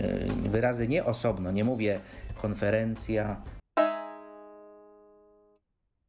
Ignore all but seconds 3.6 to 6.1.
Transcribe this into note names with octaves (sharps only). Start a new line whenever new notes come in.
G#3 D#4 E5 G#5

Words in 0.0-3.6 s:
yy, wyrazy nie osobno, nie mówię konferencja,